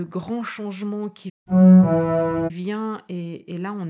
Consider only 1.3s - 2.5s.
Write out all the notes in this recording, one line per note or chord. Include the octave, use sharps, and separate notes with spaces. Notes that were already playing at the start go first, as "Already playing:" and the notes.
F#3
E3